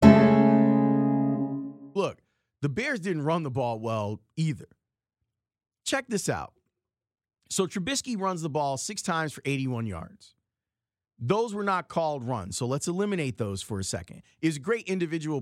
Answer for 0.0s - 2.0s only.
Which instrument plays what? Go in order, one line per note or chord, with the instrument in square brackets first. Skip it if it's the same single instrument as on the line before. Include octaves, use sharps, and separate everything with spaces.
[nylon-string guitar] C#3 G#3 A3 C#4 A4